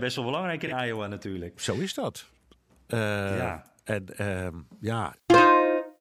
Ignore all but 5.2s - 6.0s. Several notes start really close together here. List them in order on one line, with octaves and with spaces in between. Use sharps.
F4 C5 D#4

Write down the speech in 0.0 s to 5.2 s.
best wel belangrijk in Iowa natuurlijk. Zo is dat. Uh, ja. En uh, ja,